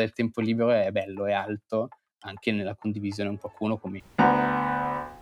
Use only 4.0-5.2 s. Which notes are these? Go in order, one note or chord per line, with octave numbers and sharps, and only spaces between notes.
D2 B3 A#5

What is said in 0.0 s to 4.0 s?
del tempo libero è bello, è alto, anche nella condivisione con qualcuno come